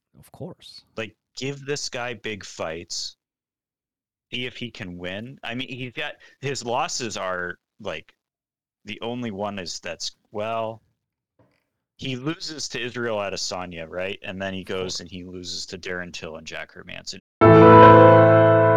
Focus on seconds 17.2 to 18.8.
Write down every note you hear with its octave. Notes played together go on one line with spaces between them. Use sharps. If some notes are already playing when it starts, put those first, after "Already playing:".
A2 E3 A4
B4
B4
C5